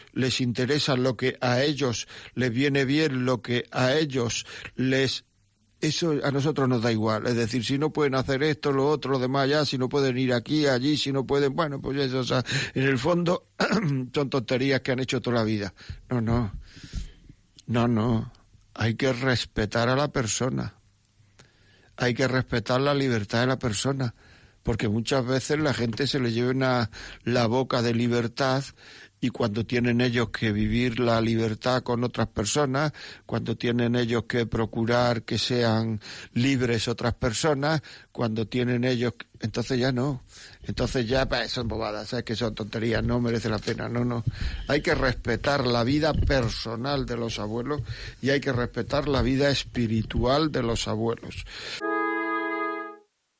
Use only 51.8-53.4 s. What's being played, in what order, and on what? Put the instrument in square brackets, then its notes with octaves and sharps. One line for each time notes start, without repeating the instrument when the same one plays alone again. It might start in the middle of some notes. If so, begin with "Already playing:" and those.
[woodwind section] A3 E4 G#4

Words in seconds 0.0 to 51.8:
les interesa, lo que a ellos les viene bien, lo que a ellos les eso a nosotros nos da igual. Es decir, si no pueden hacer esto, lo otro, lo demás ya, si no pueden ir aquí, allí, si no pueden, bueno, pues eso, o sea, en el fondo son tonterías que han hecho toda la vida. No, no. No, no. Hay que respetar a la persona. Hay que respetar la libertad de la persona. Porque muchas veces la gente se le lleva la boca de libertad y cuando tienen ellos que vivir la libertad con otras personas, cuando tienen ellos que procurar que sean libres otras personas, cuando tienen ellos, entonces ya no, entonces ya pues, son bobadas, ¿sabes? que son tonterías, no merece la pena, no, no. Hay que respetar la vida personal de los abuelos y hay que respetar la vida espiritual de los abuelos.